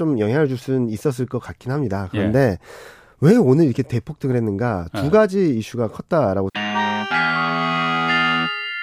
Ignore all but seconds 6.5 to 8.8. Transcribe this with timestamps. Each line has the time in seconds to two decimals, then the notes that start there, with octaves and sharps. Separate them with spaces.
6.56 G#2 F7
6.75 G4 A#5
7.11 E2 G#5 F6 B6
7.34 G#4 C#6
8.08 F6 A6 C7 F7